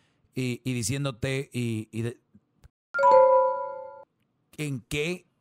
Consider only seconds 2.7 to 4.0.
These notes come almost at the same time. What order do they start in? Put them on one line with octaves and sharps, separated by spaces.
F6 C#5 B5 A5 C5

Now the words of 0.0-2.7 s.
y, diciéndote y,